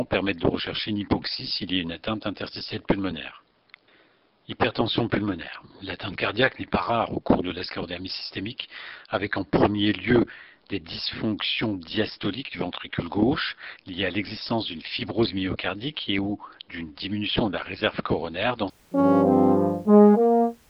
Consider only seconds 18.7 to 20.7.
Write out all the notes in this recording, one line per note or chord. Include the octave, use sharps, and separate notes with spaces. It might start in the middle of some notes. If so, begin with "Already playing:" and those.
G2 F3 C#4
C4
G#3
A#3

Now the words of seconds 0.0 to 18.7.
permettent de rechercher une hypoxie s'il y a une atteinte interstitielle pulmonaire. Hypertension pulmonaire. L'atteinte cardiaque n'est pas rare au cours de la systémique, avec en premier lieu des dysfonctions diastoliques du ventricule gauche liées à l'existence d'une fibrose myocardique et ou d'une diminution de la réserve coronaire dans